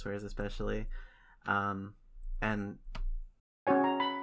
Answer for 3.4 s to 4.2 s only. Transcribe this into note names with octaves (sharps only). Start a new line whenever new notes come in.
C#4 F#4 C#5 G#5
A#5
B5